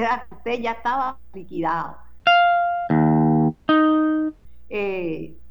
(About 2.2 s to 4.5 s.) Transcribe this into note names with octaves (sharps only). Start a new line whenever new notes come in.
F5
D#2
D#4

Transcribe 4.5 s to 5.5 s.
Eh,